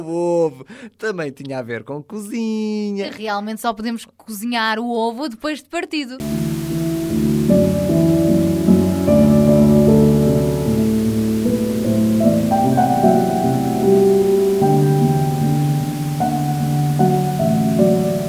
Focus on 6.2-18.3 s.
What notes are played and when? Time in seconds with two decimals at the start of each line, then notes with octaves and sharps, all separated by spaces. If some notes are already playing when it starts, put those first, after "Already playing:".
Already playing: D2 E5
6.31 E3
6.70 E3
7.10 D2
7.49 F#2 D5
7.89 E3
8.28 F#2
8.68 F#2
9.07 D2 D5
9.47 D2 D5
9.87 D2 A4
10.26 C3
10.66 A2
11.05 A2
11.45 B1 B4
11.84 A2 C5
12.20 E5
12.24 E2 D5
12.51 G5
12.64 C3
12.77 F#5
13.03 F#3 E5
13.43 C3
13.83 G3
14.22 G3
14.61 D3 G5
15.01 E2
15.41 D3
15.80 D3
16.20 D3 F#5
16.60 D3
16.99 F#3 F#5
17.39 A1 E5
17.78 F#3 D5